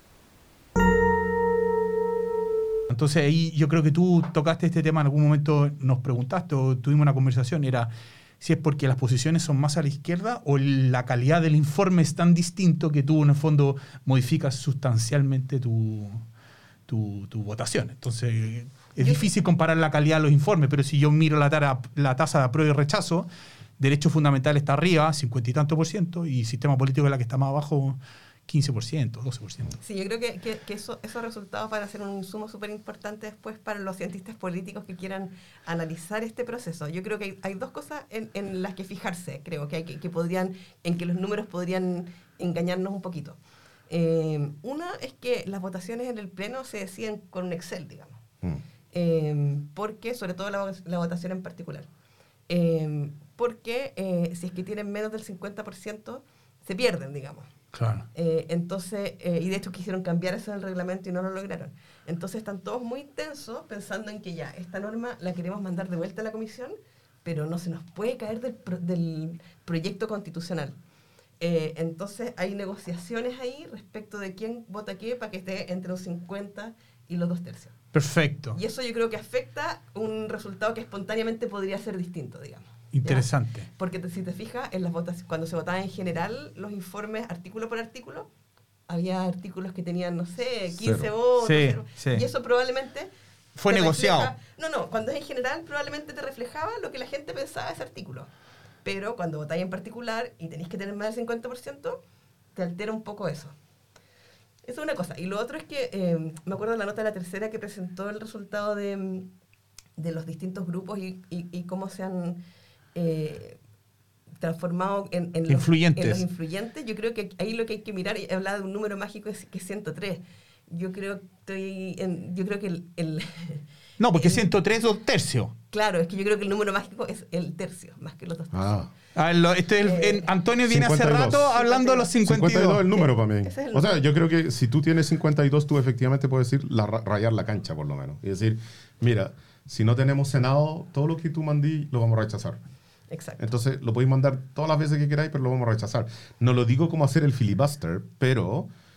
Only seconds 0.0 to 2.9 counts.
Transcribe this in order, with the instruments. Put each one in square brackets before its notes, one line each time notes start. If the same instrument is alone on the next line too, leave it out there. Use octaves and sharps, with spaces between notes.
[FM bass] E1 [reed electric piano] F#3 [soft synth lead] A4 [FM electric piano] A#4 A#5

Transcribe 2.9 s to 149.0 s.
Entonces ahí yo creo que tú tocaste este tema en algún momento, nos preguntaste o tuvimos una conversación, era si es porque las posiciones son más a la izquierda o la calidad del informe es tan distinto que tú en el fondo modificas sustancialmente tu, tu, tu votación. Entonces es Yo- difícil comparar la calidad de los informes, pero si yo miro la, tara- la tasa de apruebo y rechazo, derecho fundamental está arriba, 50 y tanto por ciento, y sistema político es la que está más abajo, 15%, 12%. Sí, yo creo que, que- que eso, esos resultados van a ser un insumo súper importante después para los cientistas políticos que quieran analizar este proceso. Yo creo que hay, hay dos cosas en, en las que fijarse, creo que, hay que, que podrían, en que los números podrían engañarnos un poquito. Eh, una es que las votaciones en el Pleno se deciden con un Excel, digamos. Mm. Eh, porque, sobre todo la, la votación en particular. Eh, porque eh, si es que tienen menos del 50%, se pierden, digamos. Claro. Eh, entonces, eh, y de hecho quisieron cambiar eso en el reglamento y no lo lograron. Entonces están todos muy tensos pensando en que ya, esta norma la queremos mandar de vuelta a la comisión, pero no se nos puede caer del, pro- del proyecto constitucional. Eh, entonces hay negociaciones ahí respecto de quién vota qué para que esté entre un 50 y los dos tercios. Perfecto. Y eso yo creo que afecta un resultado que espontáneamente podría ser distinto, digamos. ¿Ya? Interesante. Porque te- si te fijas, en las votas, cuando se votaba en general los informes artículo por artículo, había artículos que tenían, no sé, 15 Cero. votos. Sí, cero. sí. Y eso probablemente... Fue negociado. refleja- no, no, cuando es en general probablemente te reflejaba lo que la gente pensaba de ese artículo. Pero cuando votáis en particular y tenéis que tener más del 50%, te altera un poco eso. Eso es una cosa. Y lo otro es que eh, me acuerdo de la nota de la tercera que presentó el resultado de, de los distintos grupos y, y- y cómo se han eh, transformado en, en los- Influyentes. en los influyentes. Yo creo que ahí lo que hay que mirar, y hablar de un número mágico es que es 103. Yo creo, estoy en- yo creo que el, el- No, porque el- 103 dos tercios. Claro, es que yo creo que el número mágico es el tercio, más que los dos tercios. Ah. A ver, lo- este es el- Eh, en- Antonio viene hace 52. rato hablando de los 52. 52 es el número para mí. Ese es el O sea, yo creo que si tú tienes 52, tú efectivamente puedes decir la, rayar la cancha, por lo menos. Y decir, mira, si no tenemos Senado, todo lo que tú mandí lo vamos a rechazar. Exacto. Entonces lo podéis mandar todas las veces que queráis, pero lo vamos a rechazar. No lo digo como hacer el filibuster, pero